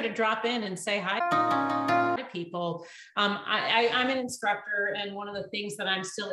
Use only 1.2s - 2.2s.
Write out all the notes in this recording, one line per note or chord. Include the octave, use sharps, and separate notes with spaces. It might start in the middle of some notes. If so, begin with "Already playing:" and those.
Already playing: F4
A#2 D#4
A#2 C#4
A#2 D#4
A#2 F4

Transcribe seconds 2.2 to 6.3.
to people um, I, I, i'm an instructor and one of the things that i'm still